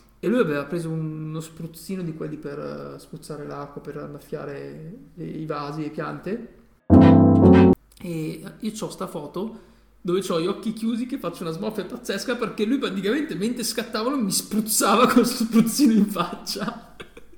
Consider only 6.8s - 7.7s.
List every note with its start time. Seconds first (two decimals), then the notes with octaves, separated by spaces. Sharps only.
6.90 G2 E3 A3 C4
7.42 F#2 F#3 A3 C4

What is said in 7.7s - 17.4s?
e io ho sta foto dove ho gli occhi chiusi che faccio una smorfia pazzesca perché lui praticamente mentre scattavano mi spruzzava con lo spruzzino in faccia